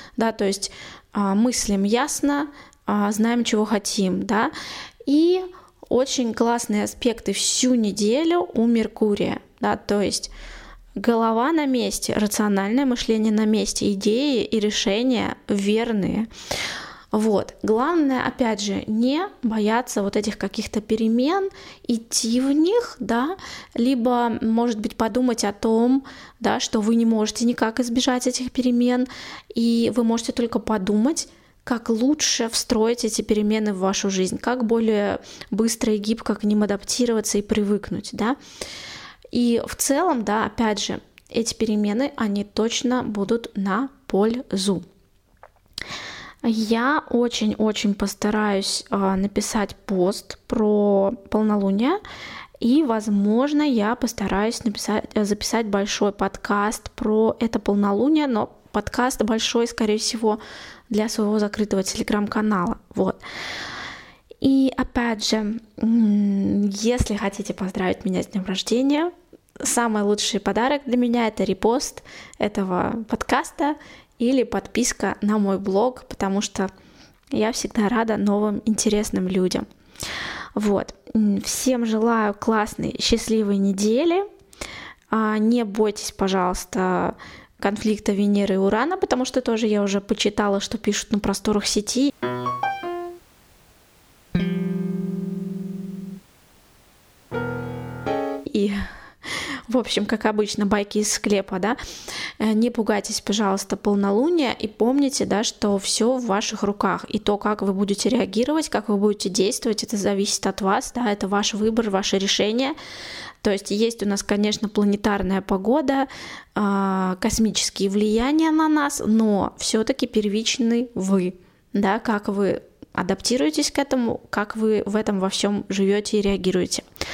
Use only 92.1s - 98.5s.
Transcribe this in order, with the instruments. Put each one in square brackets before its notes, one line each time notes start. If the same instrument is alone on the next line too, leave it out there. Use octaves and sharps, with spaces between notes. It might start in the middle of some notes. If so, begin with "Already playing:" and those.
[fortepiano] B2
C#6
G5
F4
[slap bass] F3 G3
[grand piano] E1 B3 A#4
C#4 G#4 A4 D#5 G5